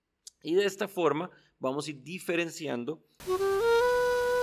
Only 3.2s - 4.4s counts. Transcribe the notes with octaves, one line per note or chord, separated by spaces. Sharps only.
F#4
G4
A#4
B4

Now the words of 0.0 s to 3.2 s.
Y de esta forma vamos a ir diferenciando